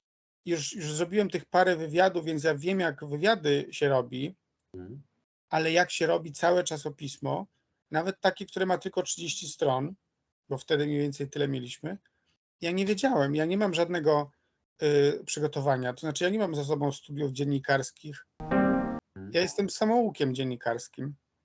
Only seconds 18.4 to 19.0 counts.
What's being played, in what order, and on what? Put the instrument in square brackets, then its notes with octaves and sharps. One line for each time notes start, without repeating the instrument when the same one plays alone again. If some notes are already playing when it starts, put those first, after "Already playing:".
Already playing: [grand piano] D#3 A#3
[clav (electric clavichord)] G3 C4 [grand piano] A#3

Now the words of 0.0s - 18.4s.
już, już zrobiłem tych parę wywiadów, więc ja wiem, jak wywiady się robi, ale jak się robi całe czasopismo, nawet takie, które ma tylko 30 stron, bo wtedy mniej więcej tyle mieliśmy, ja nie wiedziałem, ja nie mam żadnego y, przygotowania, to znaczy ja nie mam za sobą studiów dziennikarskich,